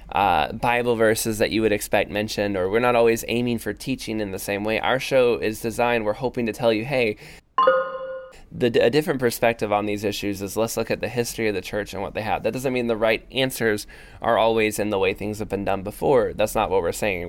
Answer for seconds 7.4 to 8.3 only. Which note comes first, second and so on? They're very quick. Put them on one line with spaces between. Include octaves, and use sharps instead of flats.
C6 D#6 C5